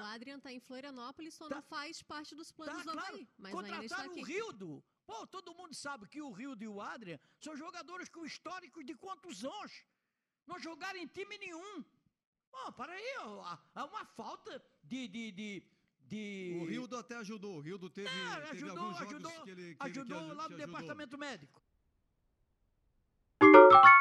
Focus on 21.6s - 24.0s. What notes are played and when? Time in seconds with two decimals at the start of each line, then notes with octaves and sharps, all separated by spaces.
23.41 D#4 G4 D6 C7
23.54 F#4 A4 C#5 A#5 D6 F6
23.70 G5 D6 E6
23.83 C#6 F6 A6 C#7